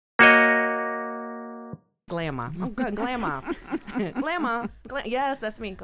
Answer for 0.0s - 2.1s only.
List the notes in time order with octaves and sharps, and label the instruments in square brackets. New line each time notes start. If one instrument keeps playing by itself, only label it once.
[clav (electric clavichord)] A#3 F#4 C#5 D#5